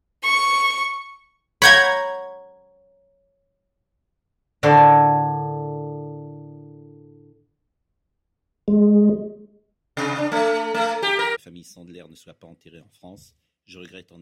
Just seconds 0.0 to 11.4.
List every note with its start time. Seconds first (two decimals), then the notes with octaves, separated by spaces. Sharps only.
0.23 C#6
1.62 C#5 F#5 A#5 B5 G6 G#6
4.63 A2 D3 D4 A#4 C#5 C6
8.68 G#3
9.97 C3
10.18 D4
10.32 A3
10.74 A3
11.03 G4
11.19 A#4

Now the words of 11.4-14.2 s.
famille Sandler ne soient pas enterrés en France. Je regrette en